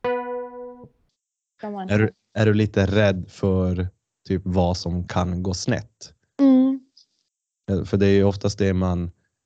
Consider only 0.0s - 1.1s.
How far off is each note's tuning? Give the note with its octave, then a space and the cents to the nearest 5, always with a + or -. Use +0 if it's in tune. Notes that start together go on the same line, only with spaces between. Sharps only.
B3 +0 B4 -10 F#5 -25